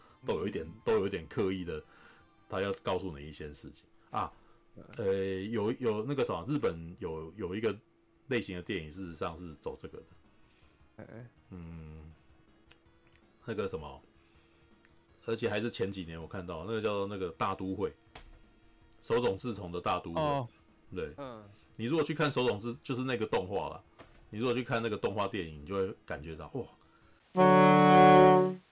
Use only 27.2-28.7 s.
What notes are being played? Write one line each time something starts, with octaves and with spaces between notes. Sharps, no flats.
D3 F#3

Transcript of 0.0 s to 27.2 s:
都有一点都有一点刻意的，他要告诉你一些事情啊。呃，有有那个什么，日本有有一个类型的电影，事实上是走这个的。哎，嗯，那个什么，而且还是前几年我看到那个叫做那个大都会，手冢治虫的大都会。哦，对，嗯，你如果去看手冢治，就是那个动画了。你如果去看那个动画电影，你就会感觉到哇，